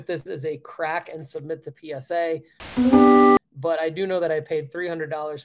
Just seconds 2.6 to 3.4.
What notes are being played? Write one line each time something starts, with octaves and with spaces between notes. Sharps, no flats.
B3
C4
B3 D4 G4